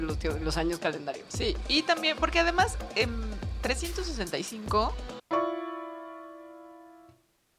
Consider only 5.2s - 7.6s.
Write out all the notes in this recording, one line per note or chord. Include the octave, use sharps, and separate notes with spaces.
E4 F4 D5 C#6